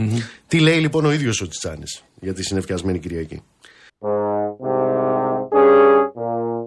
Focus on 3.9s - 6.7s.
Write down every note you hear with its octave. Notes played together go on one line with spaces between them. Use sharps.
G#2
C2 G#2 C3
G2 C#4 G#4
A#2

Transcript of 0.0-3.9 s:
Τι λέει λοιπόν ο ίδιος ο Τσιτσάνης για τη Συνεφιασμένη Κυριακή;